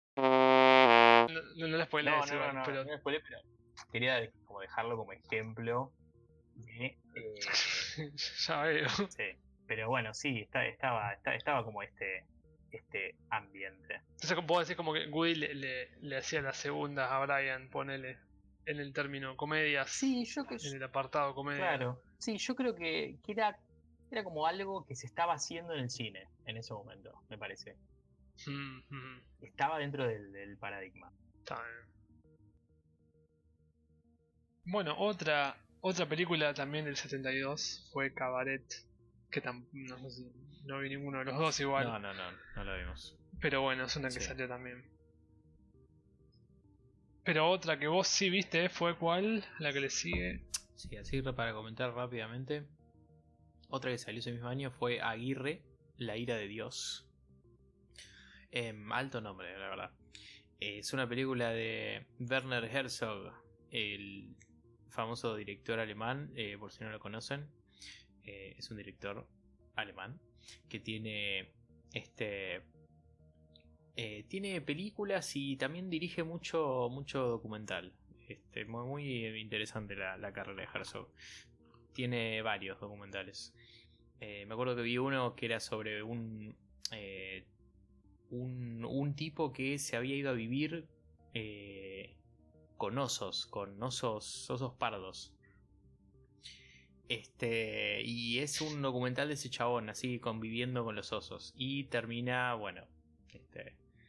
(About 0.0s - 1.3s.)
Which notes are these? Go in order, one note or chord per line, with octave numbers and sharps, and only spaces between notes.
C3
A#2